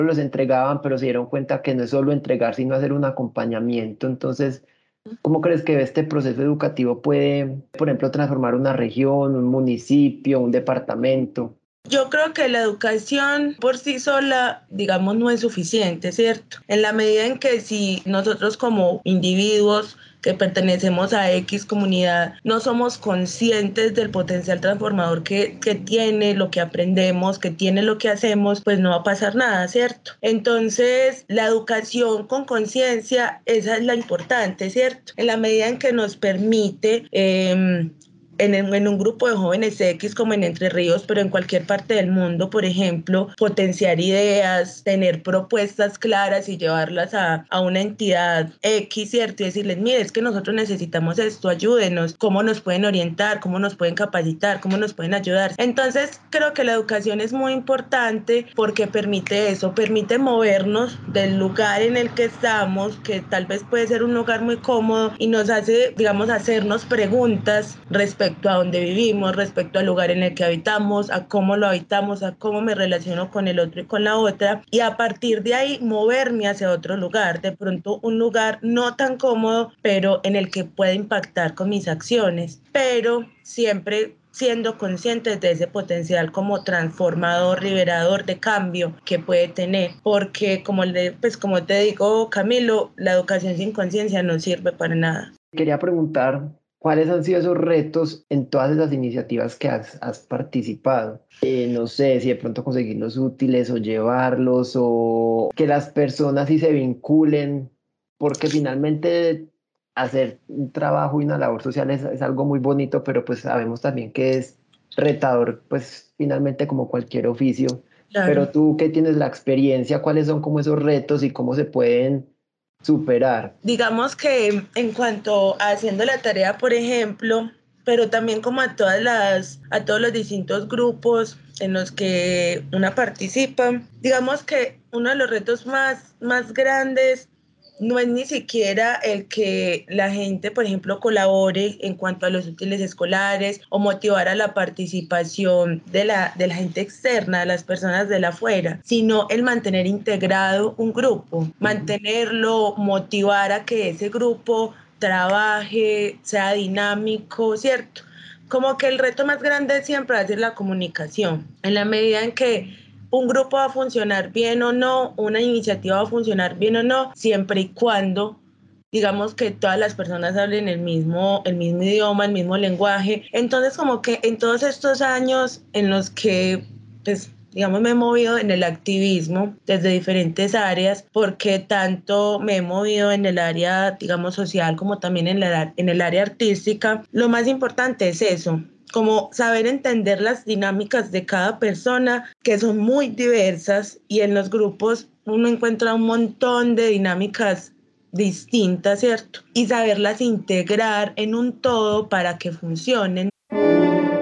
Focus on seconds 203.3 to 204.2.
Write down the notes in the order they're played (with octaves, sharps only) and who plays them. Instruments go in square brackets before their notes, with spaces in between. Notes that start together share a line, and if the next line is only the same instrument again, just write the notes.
[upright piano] G#3 [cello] D4
[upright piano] E3
F3
F#3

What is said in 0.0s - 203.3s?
los entregaban, pero se dieron cuenta que no es solo entregar, sino hacer un acompañamiento. Entonces, ¿Cómo crees que este proceso educativo puede, por ejemplo, transformar una región, un municipio, un departamento? Yo creo que la educación por sí sola, digamos, no es suficiente, ¿cierto? En la medida en que si nosotros como individuos que pertenecemos a X comunidad, no somos conscientes del potencial transformador que, que tiene lo que aprendemos, que tiene lo que hacemos, pues no va a pasar nada, ¿cierto? Entonces, la educación con conciencia, esa es la importante, ¿cierto? En la medida en que nos permite eh, en, un grupo de jóvenes X como en Entre Ríos, pero en cualquier parte del mundo, por ejemplo, potenciar ideas, tener propuestas claras y llevarlas a, a una entidad X, ¿cierto? Y decirles, mire, es que nosotros necesitamos esto, ayúdenos, cómo nos pueden orientar, cómo nos pueden capacitar, cómo nos pueden ayudar. Entonces, creo que la educación es muy importante porque permite eso, permite movernos del lugar en el que estamos, que tal vez puede ser un lugar muy cómodo y nos hace, digamos, hacernos preguntas respecto respecto a dónde vivimos, respecto al lugar en el que habitamos, a cómo lo habitamos, a cómo me relaciono con el otro y con la otra, y a partir de ahí moverme hacia otro lugar, de pronto un lugar no tan cómodo, pero en el que pueda impactar con mis acciones, pero siempre siendo conscientes de ese potencial como transformador, liberador de cambio que puede tener, porque como, le, pues como te digo Camilo, la educación sin conciencia no sirve para nada. Quería preguntar ¿Cuáles han sido esos retos en todas esas iniciativas que has, has participado? Eh, no sé si de pronto conseguirlos útiles o llevarlos o que las personas sí se vinculen, porque finalmente hacer un trabajo y una labor social es, es algo muy bonito, pero pues sabemos también que es retador, pues finalmente como cualquier oficio. Pero tú que tienes la experiencia, ¿cuáles son como esos retos y cómo se pueden superar? Digamos que en cuanto a haciendo la tarea, por ejemplo, pero también como a todas las a todos los distintos grupos en los que una participa. Digamos que uno de los retos más más grandes no es ni siquiera el que la gente, por ejemplo, colabore en cuanto a los útiles escolares o motivar a la participación de la, de la gente externa, de las personas de la afuera, sino el mantener integrado un grupo, mantenerlo, motivar a que ese grupo trabaje, sea dinámico, ¿cierto? Como que el reto más grande siempre va a ser la comunicación, en la medida en que un grupo va a funcionar bien o no, una iniciativa va a funcionar bien o no, siempre y cuando digamos que todas las personas hablen el mismo, el mismo idioma, el mismo lenguaje. Entonces, como que en todos estos años en los que, pues, digamos, me he movido en el activismo desde diferentes áreas, porque tanto me he movido en el área, digamos, social como también en, la, en el área artística, lo más importante es eso, como saber entender las dinámicas de cada persona, que son muy diversas y en los grupos uno encuentra un montón de dinámicas distintas, ¿cierto? Y saberlas integrar en un todo para que funcionen,